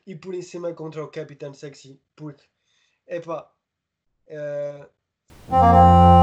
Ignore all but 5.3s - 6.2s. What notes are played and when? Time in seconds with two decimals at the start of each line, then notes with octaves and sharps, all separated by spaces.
5.52 F2 C4
5.61 A#3
5.71 C4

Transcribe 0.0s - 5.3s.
e por em cima contra o Capitão Sexy, porque, epá, uh,